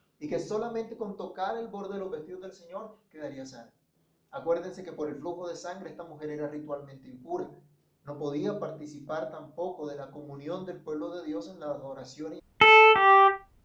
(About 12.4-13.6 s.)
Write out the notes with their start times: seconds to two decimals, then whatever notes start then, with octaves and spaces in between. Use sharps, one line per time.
12.61 A4
12.96 G4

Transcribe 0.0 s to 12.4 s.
y que solamente con tocar el borde de los vestidos del Señor quedaría sana. Acuérdense que por el flujo de sangre esta mujer era ritualmente impura. No podía participar tampoco de la comunión del pueblo de Dios en la adoración y